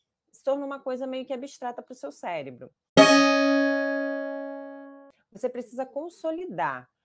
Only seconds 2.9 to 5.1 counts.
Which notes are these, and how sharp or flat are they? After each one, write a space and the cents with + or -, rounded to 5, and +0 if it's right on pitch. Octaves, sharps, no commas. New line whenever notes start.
C#4 +0 D#5 +0